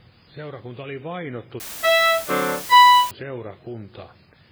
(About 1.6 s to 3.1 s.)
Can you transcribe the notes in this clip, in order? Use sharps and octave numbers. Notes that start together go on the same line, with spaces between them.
E5
D3 F#3 C4 D4
B5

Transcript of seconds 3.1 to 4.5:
seurakunta.